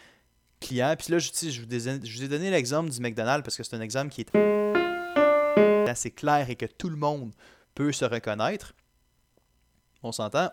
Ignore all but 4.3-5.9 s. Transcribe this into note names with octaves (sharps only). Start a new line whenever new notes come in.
G#3
F4
D4
G#3